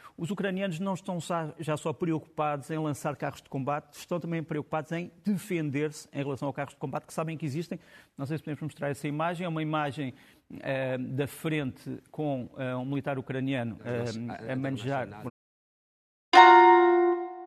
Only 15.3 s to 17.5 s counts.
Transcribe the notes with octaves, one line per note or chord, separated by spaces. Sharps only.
F4 F#4 A#5